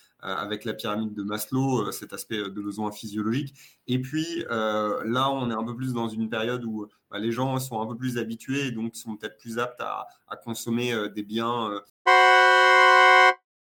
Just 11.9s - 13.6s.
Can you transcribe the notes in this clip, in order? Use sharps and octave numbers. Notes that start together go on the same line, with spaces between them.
F#4 C5 F#5 B5 C6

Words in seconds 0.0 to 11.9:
avec la pyramide de Maslow, cet aspect de besoins physiologiques. Et puis là, on est un peu plus dans une période où bah, les gens sont un peu plus habitués donc sont peut-être plus aptes à, à consommer des biens